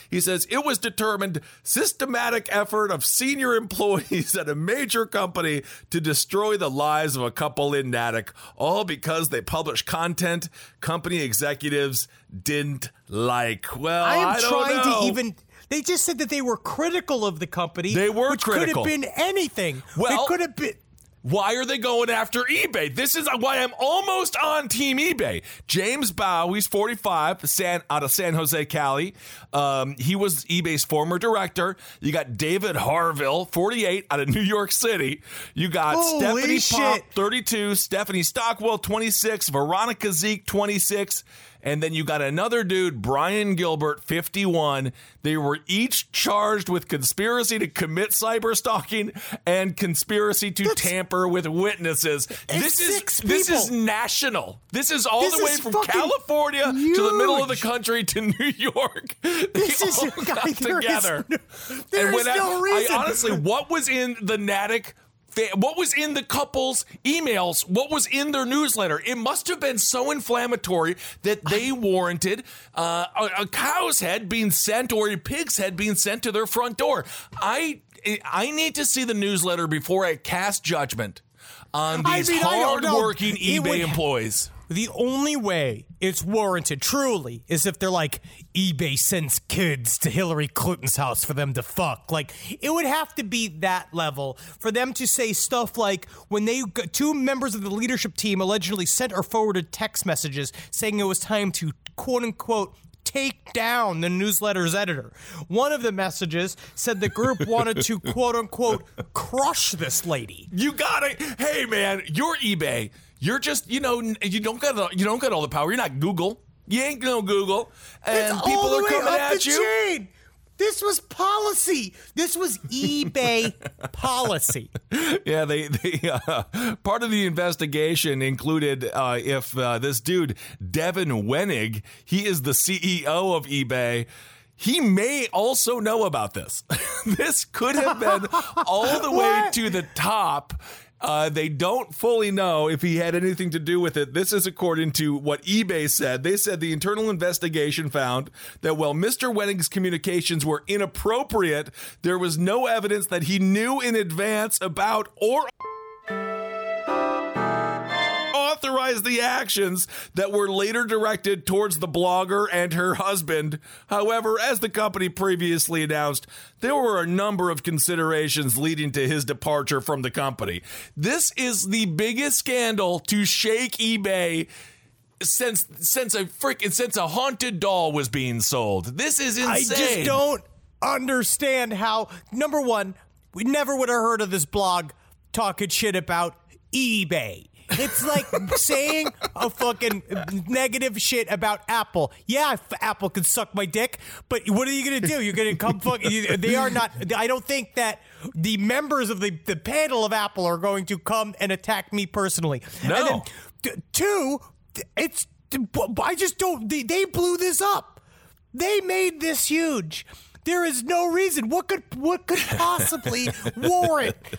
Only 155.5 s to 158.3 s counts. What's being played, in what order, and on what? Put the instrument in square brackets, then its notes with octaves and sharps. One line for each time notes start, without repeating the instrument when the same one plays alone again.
[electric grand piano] A4 C6
[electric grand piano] G3 A6 [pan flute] A4 [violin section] E5
[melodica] G3 D#6 [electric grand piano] D4 E4 F#4 [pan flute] C5
[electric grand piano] B2 E3 G3 [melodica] D#4 G#4 D5 [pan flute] A4
[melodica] A3 C5 D5 [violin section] D#4 C6 A6 [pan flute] F5